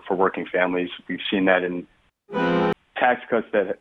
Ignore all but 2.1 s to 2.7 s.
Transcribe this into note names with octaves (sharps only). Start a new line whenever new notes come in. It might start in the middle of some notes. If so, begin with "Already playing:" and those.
F3 G#3 B3 C4 B4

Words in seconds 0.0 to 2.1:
for working families. We've seen that in